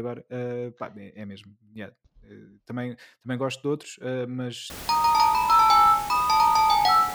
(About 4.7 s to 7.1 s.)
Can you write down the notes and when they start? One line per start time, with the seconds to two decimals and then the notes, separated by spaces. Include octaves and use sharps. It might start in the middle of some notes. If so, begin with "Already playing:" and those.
4.89 A#5 D#6
5.04 A#5
5.15 A5
5.20 A#5
5.35 B5
5.49 A#5 E6
5.59 A5
5.70 G#5
6.10 B5 D#6
6.30 A5
6.40 A#5
6.55 A5
6.70 G#5
6.85 F#5 E6